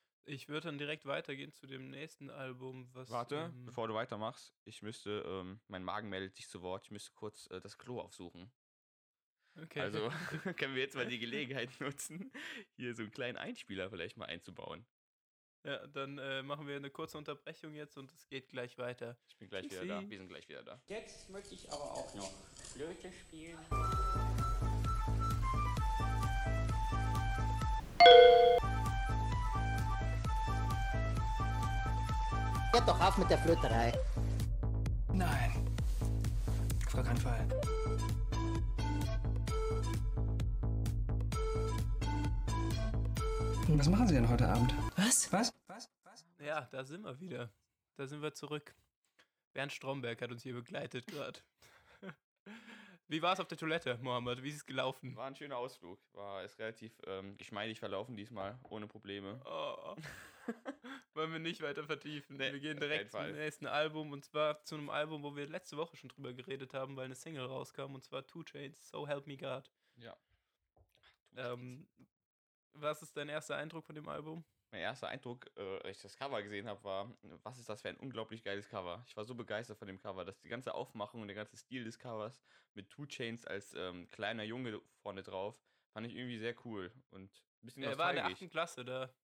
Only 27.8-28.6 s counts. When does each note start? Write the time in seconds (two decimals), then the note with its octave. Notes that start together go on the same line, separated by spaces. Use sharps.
28.00 F5
28.06 B4
28.11 A#4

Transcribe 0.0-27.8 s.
ich würde dann direkt weitergehen zu dem nächsten Album, was. Warte, ähm, bevor du weitermachst, ich müsste, ähm, mein Magen meldet sich zu Wort, ich müsste kurz äh, das Klo aufsuchen. okay. Also können wir jetzt mal die Gelegenheit nutzen, hier so einen kleinen Einspieler vielleicht mal einzubauen. Ja, dann äh, machen wir eine kurze Unterbrechung jetzt und es geht gleich weiter. Ich bin gleich Tschüssi. wieder da. Wir sind gleich wieder da. Jetzt möchte ich aber auch noch Flöte spielen.